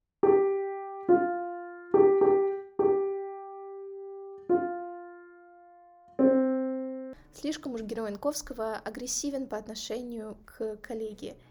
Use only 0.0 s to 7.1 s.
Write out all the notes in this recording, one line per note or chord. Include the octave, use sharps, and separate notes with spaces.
G4
F4
G4
G4
G4
F4
C4